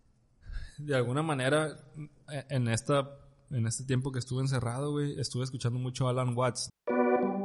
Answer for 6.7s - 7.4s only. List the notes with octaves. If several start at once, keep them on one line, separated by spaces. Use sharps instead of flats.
B3 F#4 B4 D5
G3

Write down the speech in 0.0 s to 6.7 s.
de alguna manera, en esta, en este tiempo que estuve encerrado, güey, estuve escuchando mucho a Alan Watts.